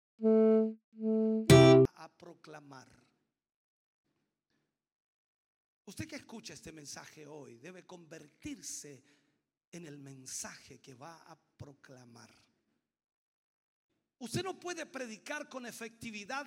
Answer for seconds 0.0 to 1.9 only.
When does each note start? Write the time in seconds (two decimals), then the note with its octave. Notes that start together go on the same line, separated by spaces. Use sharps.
0.22 A3
0.95 A3
1.50 C3 E4 G4